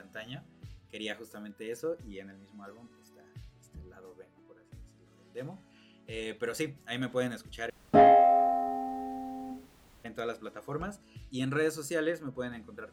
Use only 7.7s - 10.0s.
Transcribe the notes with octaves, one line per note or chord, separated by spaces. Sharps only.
C4 G#4 D#5 F5